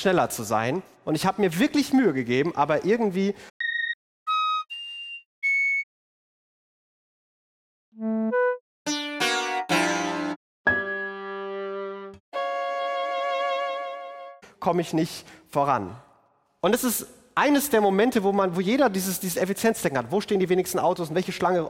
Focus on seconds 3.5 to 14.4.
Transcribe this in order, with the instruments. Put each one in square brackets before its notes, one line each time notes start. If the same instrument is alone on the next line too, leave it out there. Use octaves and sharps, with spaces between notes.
[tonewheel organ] A#6
[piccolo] D#6
F7
C#7
[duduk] A3
B4
[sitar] D4
A#3 B3 F#4
G2 F3 E4
[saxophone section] G3 [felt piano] G#6
[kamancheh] C#5 F5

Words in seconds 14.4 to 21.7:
komme ich nicht voran. Und es ist eines der Momente, wo man, wo jeder dieses, dieses Effizienzdenken hat. Wo stehen die wenigsten Autos und welche Schlange